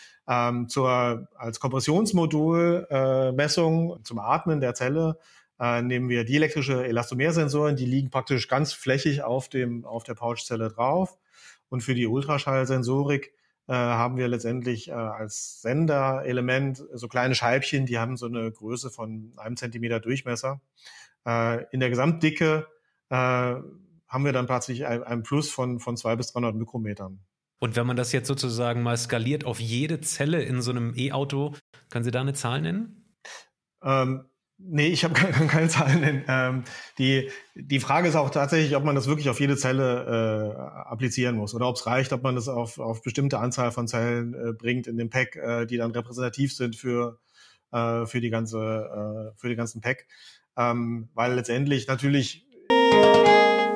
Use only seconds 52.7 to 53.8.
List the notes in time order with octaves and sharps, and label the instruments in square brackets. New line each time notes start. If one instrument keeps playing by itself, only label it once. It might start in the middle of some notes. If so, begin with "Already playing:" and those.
Already playing: [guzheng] A#3 C4 [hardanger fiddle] A#4
[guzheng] G#3
A#3
A#3
[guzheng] G#3 [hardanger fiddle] G#4